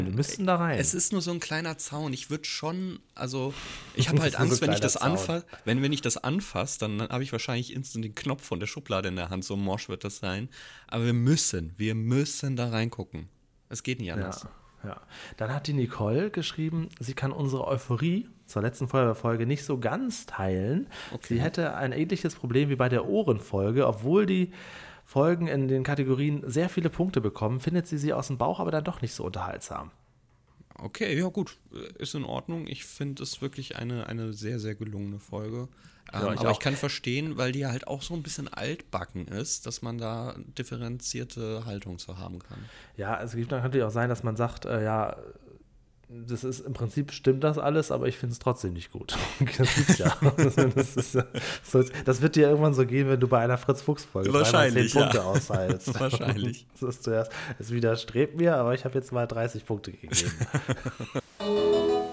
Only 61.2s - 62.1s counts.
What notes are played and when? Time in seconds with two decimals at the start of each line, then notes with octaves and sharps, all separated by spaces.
61.40 G#3 D4
61.56 E2 D4
61.73 E2 E4
61.89 B3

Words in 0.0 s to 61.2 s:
Ein, Wir müssten da rein. Es ist nur so ein kleiner Zaun. Ich würde schon, also ich habe halt Angst, so wenn ich das anfasse, wenn, wenn ich das anfasse, dann habe ich wahrscheinlich instant den Knopf von der Schublade in der Hand. So morsch wird das sein. Aber wir müssen, wir müssen da reingucken. Es geht nicht anders. Ja. Ja. Dann hat die Nicole geschrieben, sie kann unsere Euphorie zur letzten Feuerwehrfolge nicht so ganz teilen. Okay. Sie hätte ein ähnliches Problem wie bei der Ohrenfolge, obwohl die Folgen in den Kategorien sehr viele Punkte bekommen, findet sie sie aus dem Bauch aber dann doch nicht so unterhaltsam. Okay, ja gut, ist in Ordnung. Ich finde es wirklich eine, eine sehr, sehr gelungene Folge. Ähm, ja, ich aber auch. ich kann verstehen, weil die halt auch so ein bisschen altbacken ist, dass man da differenzierte Haltung zu haben kann. Ja, also es kann natürlich auch sein, dass man sagt, äh, ja, das ist im Prinzip stimmt das alles, aber ich finde es trotzdem nicht gut. Das gibt's ja. Das, ist, das, wird dir irgendwann so gehen, wenn du bei einer Fritz Fuchs Folge Wahrscheinlich, 10 Punkte ja. ausheilst. Wahrscheinlich. Das ist zuerst, es widerstrebt mir, aber ich habe jetzt mal 30 Punkte gegeben.